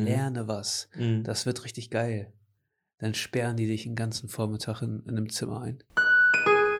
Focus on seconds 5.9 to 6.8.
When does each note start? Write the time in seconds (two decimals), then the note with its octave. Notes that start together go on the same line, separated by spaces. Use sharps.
5.97 F#6
6.34 D#7
6.46 G#4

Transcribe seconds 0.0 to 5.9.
lerne was. Mhm. Das wird richtig geil. Dann sperren die dich den ganzen Vormittag in, in einem Zimmer ein.